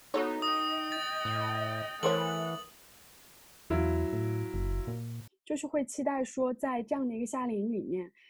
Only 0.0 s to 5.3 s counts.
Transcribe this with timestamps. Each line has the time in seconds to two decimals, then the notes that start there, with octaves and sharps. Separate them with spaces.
0.14 B3 D#4 F#4 A4 C#5
0.42 D#5 G5 D#6
0.92 A6
1.25 A2
2.03 E3 A3 A#4 C5 C#5 F#5 F#7
3.70 E2 F#3 E4 F4
4.13 A2
4.54 F#1
4.87 A#2